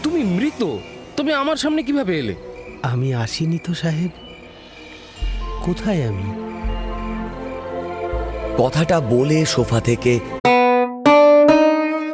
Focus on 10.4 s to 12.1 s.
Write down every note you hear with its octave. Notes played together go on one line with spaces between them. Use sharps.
B3
D4
D#4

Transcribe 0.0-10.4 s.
তুমি মৃত। তুমি আমার সামনে কীভাবে এলে? আমি আসিনি তো, সাহেব। কোথায় আমি? কথাটা বলে সোফা থেকে